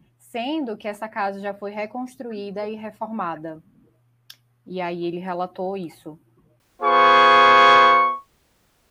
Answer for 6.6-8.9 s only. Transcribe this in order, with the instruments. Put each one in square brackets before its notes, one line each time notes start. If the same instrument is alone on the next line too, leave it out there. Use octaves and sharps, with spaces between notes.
[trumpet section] B3 F4 G#4 C5 C#6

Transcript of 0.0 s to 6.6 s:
sendo que essa casa já foi reconstruída e reformada. E aí ele relatou isso.